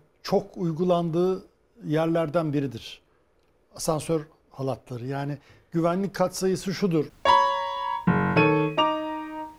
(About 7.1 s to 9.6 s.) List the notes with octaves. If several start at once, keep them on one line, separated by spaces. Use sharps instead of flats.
C#5 A#5 B5
F#1
D#3 A4 C#5 D#7
D#4 A#5 D6 F7